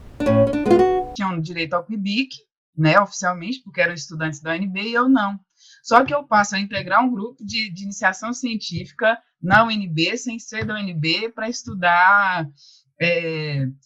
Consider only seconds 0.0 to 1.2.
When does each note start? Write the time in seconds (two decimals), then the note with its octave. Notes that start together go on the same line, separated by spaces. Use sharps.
0.20 D4
0.26 A2 C#4
0.47 C#4
0.53 D4
0.66 G#3 B3 F4
0.79 F#4